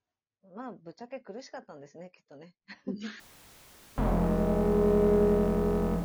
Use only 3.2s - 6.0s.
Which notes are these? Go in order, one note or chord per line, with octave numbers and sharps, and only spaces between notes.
F1 G#3